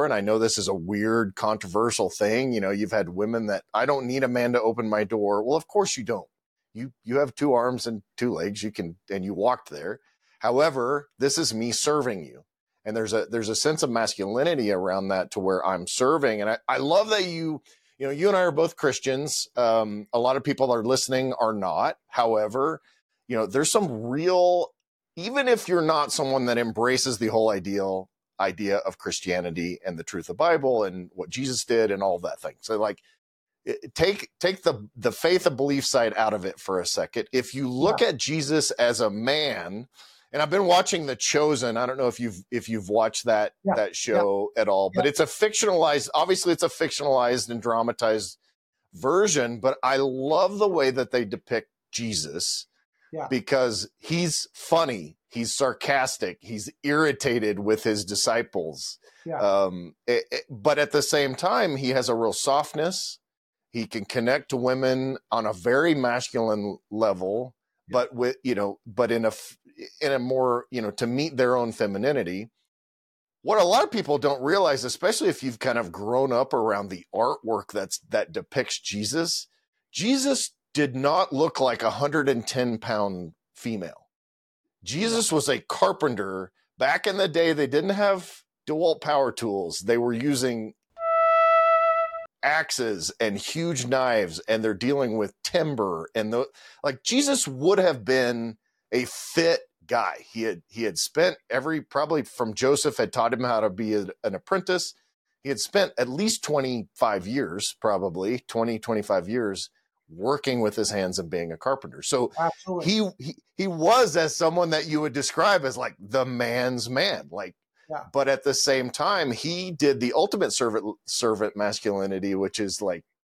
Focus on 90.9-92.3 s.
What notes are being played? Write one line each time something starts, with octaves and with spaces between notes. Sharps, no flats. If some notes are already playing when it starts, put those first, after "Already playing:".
E5